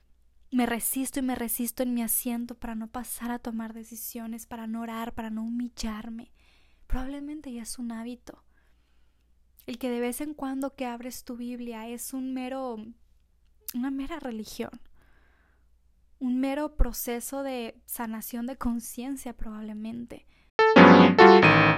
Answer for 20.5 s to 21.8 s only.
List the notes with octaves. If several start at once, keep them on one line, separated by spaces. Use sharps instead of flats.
A4
G2 F3 F#3 G#3 B3 C#4
G3 F4 F#4 A4
A1 D#3 D#7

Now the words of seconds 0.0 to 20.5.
Me resisto y me resisto en mi asiento para no pasar a tomar decisiones, para no orar, para no humillarme. Probablemente ya es un hábito. El que de vez en cuando que abres tu Biblia es un mero una mera religión. Un mero proceso de sanación de conciencia probablemente,